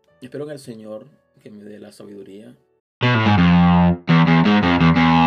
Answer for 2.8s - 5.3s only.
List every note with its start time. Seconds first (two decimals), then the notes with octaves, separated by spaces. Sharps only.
3.03 B2
3.14 A2
3.26 G#2
3.38 F2
4.09 E2
4.27 E2
4.45 G#2
4.63 F2
4.80 E2
4.96 E2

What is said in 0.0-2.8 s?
espero en el Señor que me dé la sabiduría